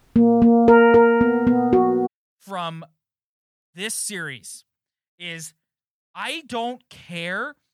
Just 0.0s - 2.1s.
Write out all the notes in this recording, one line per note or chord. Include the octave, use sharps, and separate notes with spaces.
A#3
A#3
A#4
A#4
B3
B3
F#4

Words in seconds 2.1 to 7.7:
from this series is I don't care